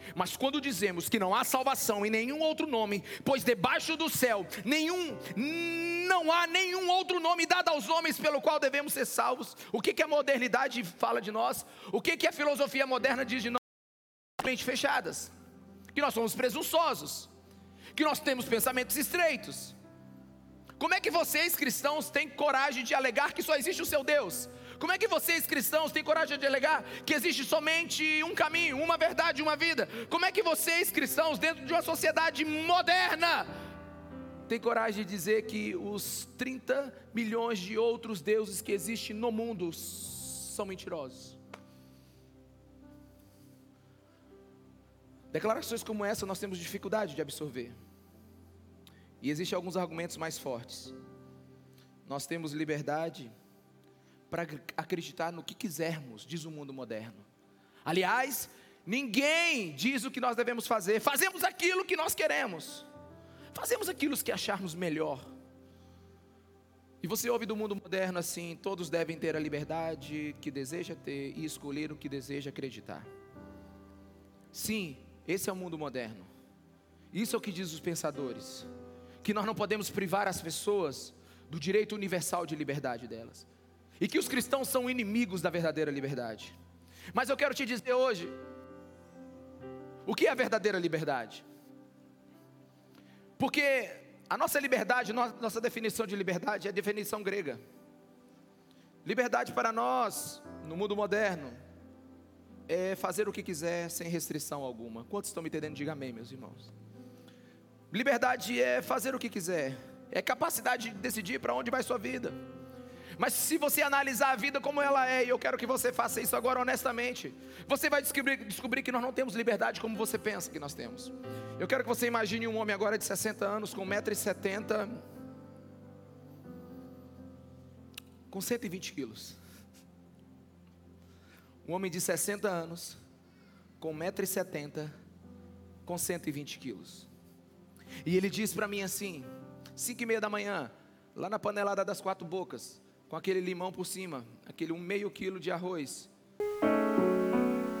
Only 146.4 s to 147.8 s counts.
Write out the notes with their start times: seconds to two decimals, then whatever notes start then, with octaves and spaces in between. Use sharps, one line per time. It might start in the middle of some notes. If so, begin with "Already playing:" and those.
Already playing: G#4
146.62 A3 C#4 D#4
146.98 F#3
147.33 B3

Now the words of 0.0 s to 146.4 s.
Mas quando dizemos que não há salvação em nenhum outro nome, pois debaixo do céu nenhum não há nenhum outro nome dado aos homens pelo qual devemos ser salvos. O que, que a modernidade fala de nós? O que, que a filosofia moderna diz de nós? Mente fechadas, que nós somos presunçosos, que nós temos pensamentos estreitos. Como é que vocês cristãos têm coragem de alegar que só existe o seu Deus? Como é que vocês cristãos têm coragem de alegar que existe somente um caminho, uma verdade, uma vida? Como é que vocês cristãos, dentro de uma sociedade moderna, têm coragem de dizer que os 30 milhões de outros deuses que existem no mundo são mentirosos? Declarações como essa nós temos dificuldade de absorver. E existem alguns argumentos mais fortes. Nós temos liberdade para acreditar no que quisermos, diz o mundo moderno. Aliás, ninguém diz o que nós devemos fazer, fazemos aquilo que nós queremos, fazemos aquilo que acharmos melhor. E você ouve do mundo moderno assim: todos devem ter a liberdade que deseja ter e escolher o que deseja acreditar. Sim, esse é o mundo moderno. Isso é o que diz os pensadores: que nós não podemos privar as pessoas do direito universal de liberdade delas e que os cristãos são inimigos da verdadeira liberdade. Mas eu quero te dizer hoje, o que é a verdadeira liberdade? Porque a nossa liberdade, nossa definição de liberdade é a definição grega. Liberdade para nós, no mundo moderno, é fazer o que quiser sem restrição alguma. Quantos estão me entendendo? Diga amém, meus irmãos. Liberdade é fazer o que quiser, é capacidade de decidir para onde vai sua vida. Mas se você analisar a vida como ela é, e eu quero que você faça isso agora honestamente, você vai descobrir, descobrir que nós não temos liberdade como você pensa que nós temos. Eu quero que você imagine um homem agora de 60 anos, com 1,70m, com 120 quilos. Um homem de 60 anos, com 1,70m, com 120 quilos. E ele diz para mim assim, 5 e meia da manhã, lá na panelada das quatro bocas, com aquele limão por cima, aquele um meio quilo de arroz,